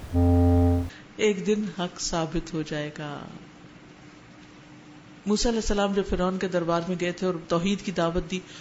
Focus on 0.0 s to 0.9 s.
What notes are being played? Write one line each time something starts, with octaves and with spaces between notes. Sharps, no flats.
F2